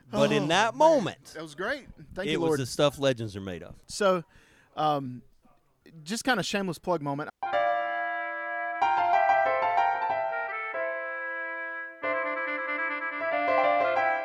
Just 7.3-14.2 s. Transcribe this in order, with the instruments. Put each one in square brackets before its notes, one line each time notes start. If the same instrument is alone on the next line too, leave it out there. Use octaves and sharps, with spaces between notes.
[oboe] F4 [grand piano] G5
[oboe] E4 [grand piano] D5 F5
[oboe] E4
[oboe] F4 [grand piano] G5 A#5
[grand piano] F5 A5
[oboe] F4
[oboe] G4 [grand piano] E5 G5
[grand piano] E5 G5
[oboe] A4 [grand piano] C5 E5
[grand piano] F5 A5
[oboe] A#4 [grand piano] G5 A#5
[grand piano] G5
A5
E5 G5
[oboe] A#4
G4
A4
[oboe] E4 [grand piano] C5 E5
[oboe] D4 [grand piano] C5 E5
[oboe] E4
D4
E4
D4
E4
D4
E4
D4
E4
D4
[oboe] E4 [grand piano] E5
[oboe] D4 [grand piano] D5 F5
[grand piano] C5 E5
G5
D5 F5
[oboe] F4 [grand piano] C5 E5
[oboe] E4 [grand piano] E5 G5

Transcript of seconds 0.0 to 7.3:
But Oh, in that moment, That was great. Thank it you, was the stuff legends are made of. So, um, just kind of shameless plug moment.